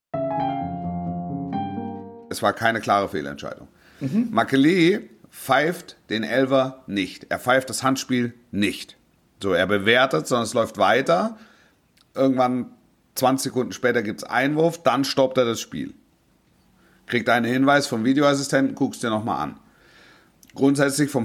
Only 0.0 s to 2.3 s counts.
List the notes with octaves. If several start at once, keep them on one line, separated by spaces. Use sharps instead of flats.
C#3 E5
G#5
C#3 G5
F5
F2
F2
F2
C#3
G2 G5
A#3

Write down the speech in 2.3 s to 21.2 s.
es war keine klare Fehlentscheidung. Makeli pfeift den Elver nicht. Er pfeift das Handspiel nicht. So, er bewertet, sondern es läuft weiter. Irgendwann 20 Sekunden später gibt es Einwurf, dann stoppt er das Spiel. Kriegt einen Hinweis vom Videoassistenten, guckst dir nochmal an. Grundsätzlich vom